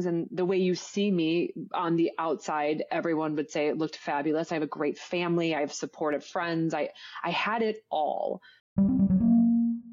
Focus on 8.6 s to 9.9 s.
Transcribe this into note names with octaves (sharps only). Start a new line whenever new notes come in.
G3
C4
G3
F#3
A#3